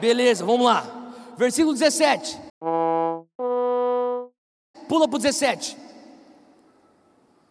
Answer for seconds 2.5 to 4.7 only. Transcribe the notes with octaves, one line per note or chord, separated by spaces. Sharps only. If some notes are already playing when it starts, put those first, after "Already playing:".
E3
B3